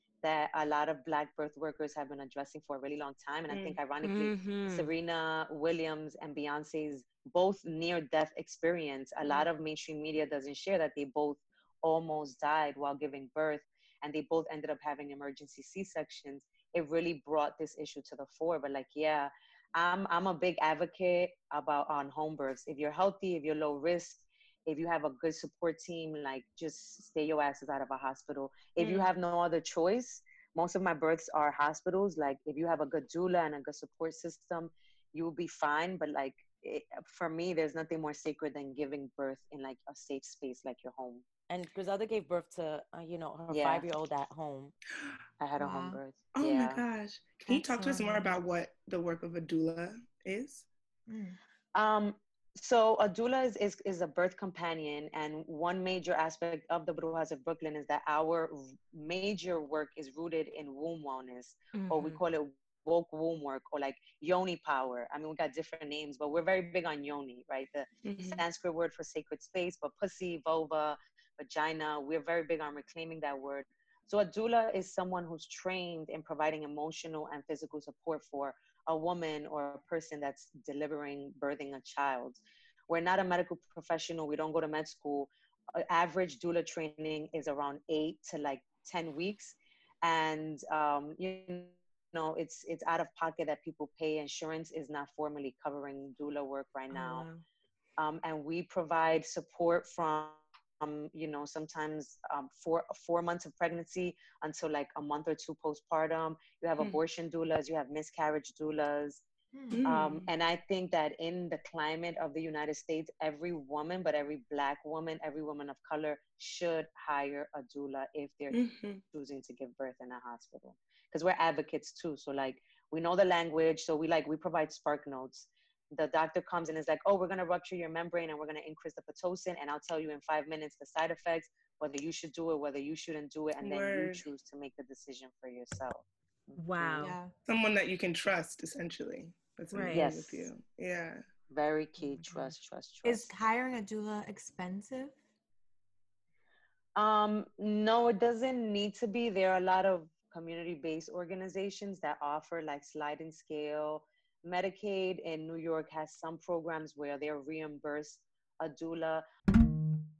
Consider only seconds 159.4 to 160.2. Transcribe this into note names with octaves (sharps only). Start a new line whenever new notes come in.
F#3
A#3
D#3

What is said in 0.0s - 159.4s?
that a lot of black birth workers have been addressing for a really long time. And I think mm. ironically, mm-hmm. Serena Williams and Beyonce's both near death experience, a lot of mainstream media doesn't share that they both almost died while giving birth and they both ended up having emergency C-sections, it really brought this issue to the fore. But like, yeah, I'm I'm a big advocate about on home births. If you're healthy, if you're low risk, if you have a good support team, like just stay your asses out of a hospital. If mm. you have no other choice, most of my births are hospitals. Like if you have a good doula and a good support system, you will be fine. But like it, for me, there's nothing more sacred than giving birth in like a safe space like your home and Griselda gave birth to uh, you know her yeah. five year old at home. I had wow. a home birth. Oh yeah. my gosh! Can you talk to us more about what the work of a doula is? Mm. Um, so a doula is, is is a birth companion, and one major aspect of the Brujas of Brooklyn is that our major work is rooted in womb wellness, mm-hmm. or we mm-hmm. call it woke womb work or like yoni power. I mean, we got different names, but we're very big on yoni, right? The mm-hmm. Sanskrit word for sacred space, but pussy, vulva, vagina. We're very big on reclaiming that word. So a doula is someone who's trained in providing emotional and physical support for a woman or a person that's delivering, birthing a child. We're not a medical professional. We don't go to med school. Average doula training is around eight to like 10 weeks. And, um, you know, it's, it's out of pocket that people pay. Insurance is not formally covering doula work right now. Oh, um, and we provide support from um, you know, sometimes um, four four months of pregnancy until like a month or two postpartum. You have mm. abortion doulas, you have miscarriage doulas. Mm. Um, and I think that in the climate of the United States, every woman, but every Black woman, every woman of color should hire a doula if they're mm-hmm. choosing to give birth in a hospital. Because we're advocates too. So, like, we know the language. So, we like, we provide spark notes the doctor comes and is like, oh, we're going to rupture your membrane and we're going to increase the Pitocin. And I'll tell you in five minutes the side effects, whether you should do it, whether you shouldn't do it. And Word. then you choose to make the decision for yourself. Wow. Yeah. Someone that you can trust, essentially. That's right. Yes. with you. Yeah. Very key. Trust, trust, trust. Is hiring a doula expensive? Um, no, it doesn't need to be. There are a lot of community-based organizations that offer like sliding scale. Medicaid in New York has some programs where they're reimbursed a doula.